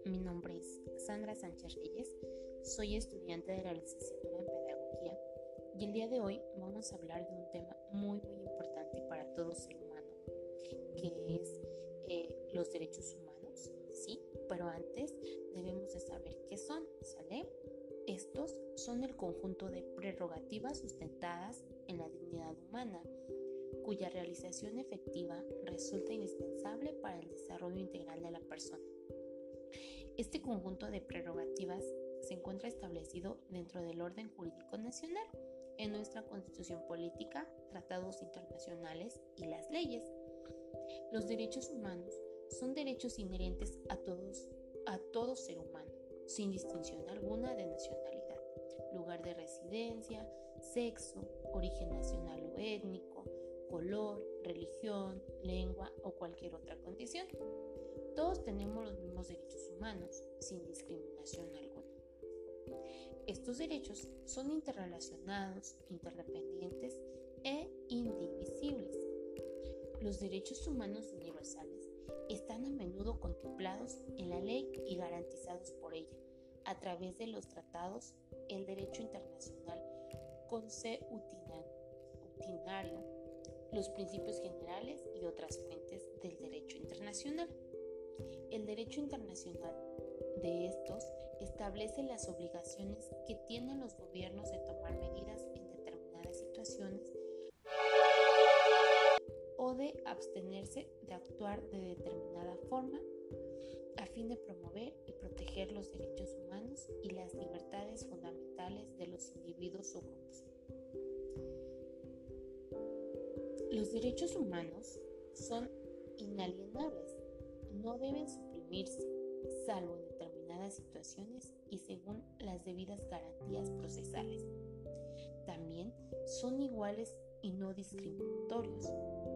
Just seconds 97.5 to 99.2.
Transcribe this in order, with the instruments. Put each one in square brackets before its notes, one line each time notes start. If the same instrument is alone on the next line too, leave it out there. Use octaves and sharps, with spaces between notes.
[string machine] A4 C#5 D5 F#5 G#5